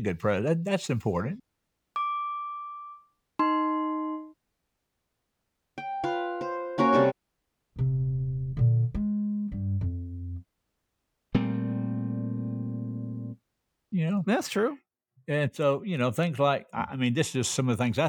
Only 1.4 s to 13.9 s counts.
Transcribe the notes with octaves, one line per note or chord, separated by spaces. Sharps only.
D6
D#4 C6
G5
F4 B4 F5
C5
A#3 C#4 F#4 A#4
C3 G3 A4 C#6
D#1 C3
A#2 D3
G#3
G2
F2
A#2 G3 A3 C4